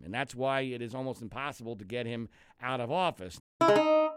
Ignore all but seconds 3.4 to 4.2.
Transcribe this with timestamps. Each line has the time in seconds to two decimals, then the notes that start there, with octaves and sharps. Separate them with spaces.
3.61 E4
3.68 G#3
3.76 D#4